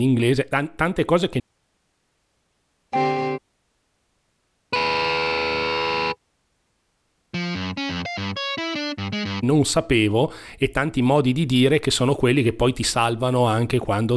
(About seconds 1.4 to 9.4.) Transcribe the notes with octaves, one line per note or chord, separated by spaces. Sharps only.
D3 C4 G4 G5
G#4 B4
F3
F#2
C#4
F2
F5
G2
C#5
E4
D4
G2
G#3
G2